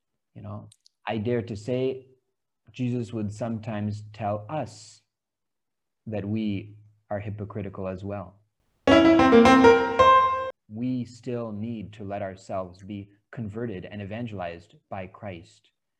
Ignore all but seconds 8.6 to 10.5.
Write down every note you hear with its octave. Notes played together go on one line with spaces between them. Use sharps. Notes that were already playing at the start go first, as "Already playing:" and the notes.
C#4
E4
E4
C4
A#3
C4
A#4
C5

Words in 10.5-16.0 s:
We still need to let ourselves be converted and evangelized by Christ,